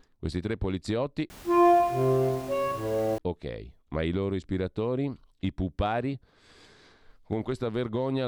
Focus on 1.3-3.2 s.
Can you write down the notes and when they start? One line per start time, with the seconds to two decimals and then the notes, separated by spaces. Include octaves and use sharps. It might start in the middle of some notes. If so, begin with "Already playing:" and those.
1.47 F4
1.91 C3
2.50 C#5
2.72 A2